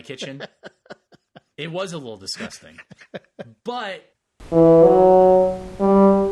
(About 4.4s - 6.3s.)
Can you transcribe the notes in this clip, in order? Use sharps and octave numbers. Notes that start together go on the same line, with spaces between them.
E3
F#3
G3